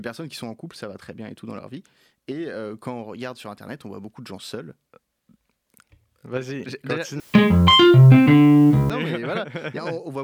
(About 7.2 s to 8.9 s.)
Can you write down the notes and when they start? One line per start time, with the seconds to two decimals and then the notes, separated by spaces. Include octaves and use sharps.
7.35 G#3
7.50 F2
7.68 C6
7.79 F4
7.94 C3
8.11 C4
8.28 D3
8.73 C#2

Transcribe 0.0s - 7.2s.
personnes qui sont en couple, ça va très bien et tout dans leur vie. Et quand on regarde sur Internet, on voit beaucoup de gens seuls. Vas-y, continue.